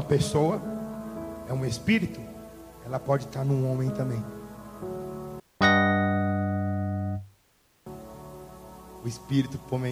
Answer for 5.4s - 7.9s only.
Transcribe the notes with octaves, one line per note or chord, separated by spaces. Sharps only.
G2 D#5 F#5 A#6